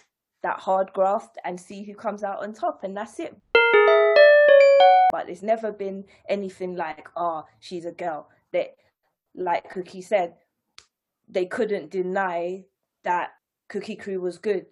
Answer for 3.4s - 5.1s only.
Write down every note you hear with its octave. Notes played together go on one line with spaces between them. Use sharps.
A#4
G#4
E5
D5
C#5
D7
F#5